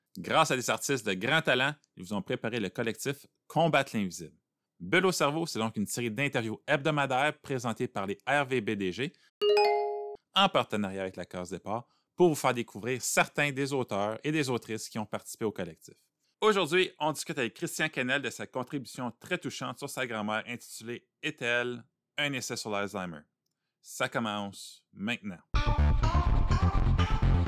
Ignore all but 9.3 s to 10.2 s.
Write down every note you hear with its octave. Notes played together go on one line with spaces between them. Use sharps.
G#4
D#5
G#5
F5